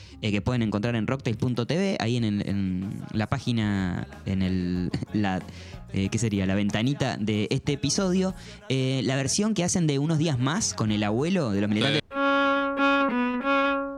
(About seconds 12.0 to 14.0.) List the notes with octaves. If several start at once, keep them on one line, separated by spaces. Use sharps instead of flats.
C#4
C#4
B3
C#4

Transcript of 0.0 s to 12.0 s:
eh, que pueden encontrar en rocktail.tv, ahí en, el- en la página, en el, la, eh, ¿qué sería? La ventanita de este episodio. Eh, la versión que hacen de unos días más con el abuelo de los militantes